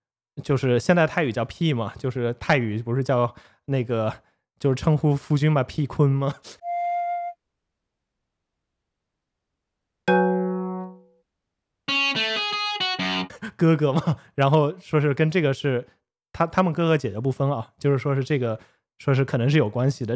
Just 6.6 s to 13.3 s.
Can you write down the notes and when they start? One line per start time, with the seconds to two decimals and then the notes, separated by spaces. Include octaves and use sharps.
6.63 F5
10.08 F#3 B4 G#5 G6
11.89 C#4
12.16 A3
12.36 G#4
12.53 G#4
12.81 F#4
12.99 F#2